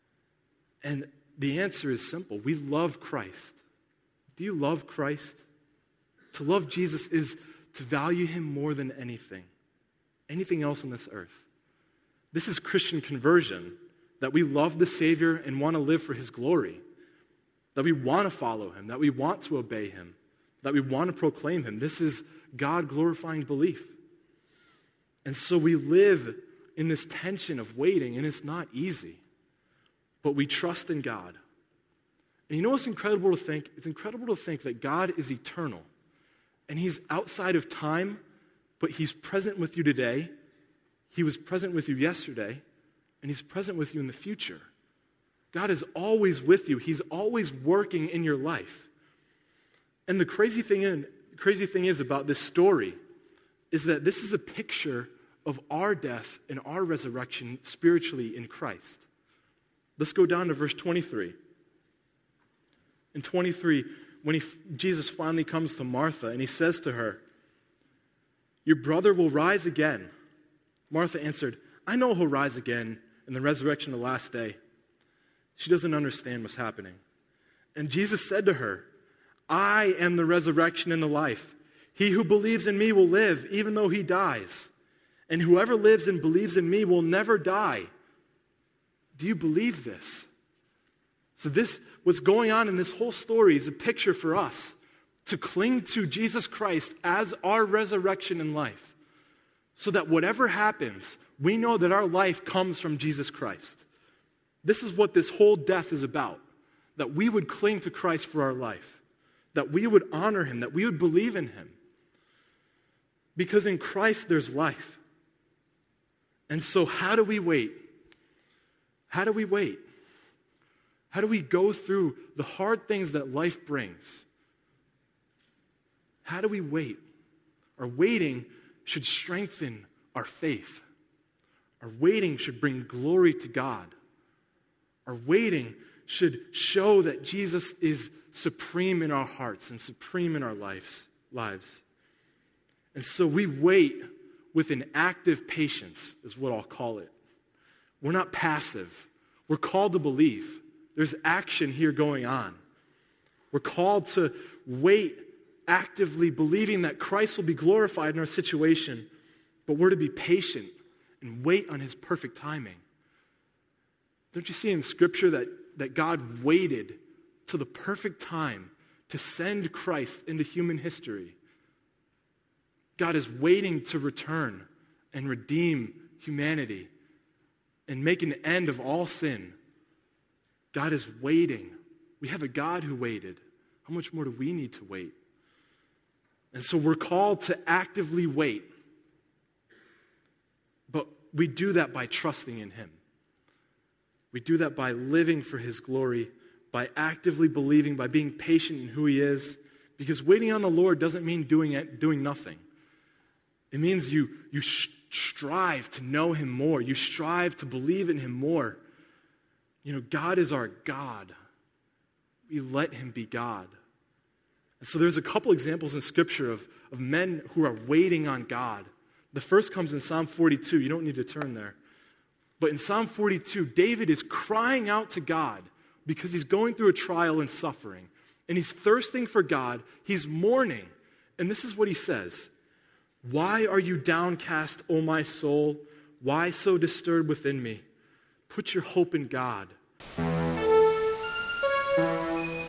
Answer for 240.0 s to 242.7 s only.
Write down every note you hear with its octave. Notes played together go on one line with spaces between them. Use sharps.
E2
A4
F6
C#5
E3
D#7